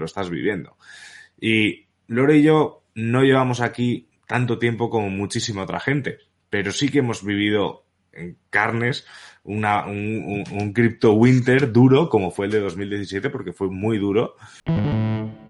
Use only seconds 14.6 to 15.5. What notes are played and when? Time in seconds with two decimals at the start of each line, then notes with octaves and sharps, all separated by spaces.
14.68 E3
14.76 G#2
14.84 D3
14.92 A2